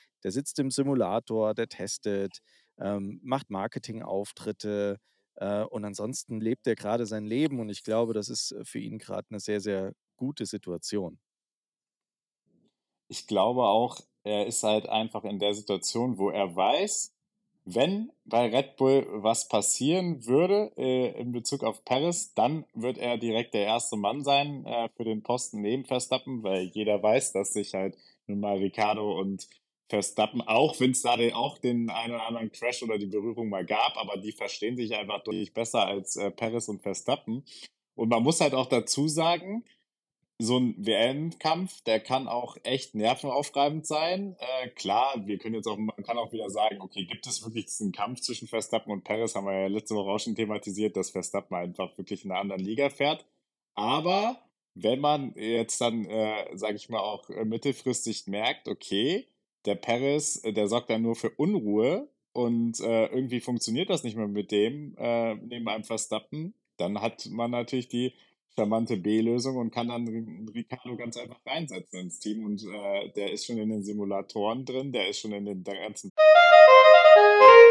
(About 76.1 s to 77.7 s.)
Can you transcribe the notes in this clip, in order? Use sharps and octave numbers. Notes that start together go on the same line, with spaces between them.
D#5
F5
D#5
C5
D#5
F5
D#5
G#4
C5
A#4